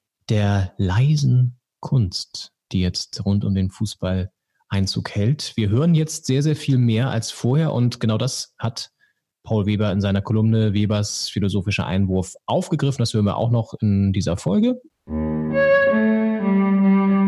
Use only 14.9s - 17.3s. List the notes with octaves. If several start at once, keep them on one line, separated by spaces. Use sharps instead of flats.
D#2
C#5
A3
G3
G3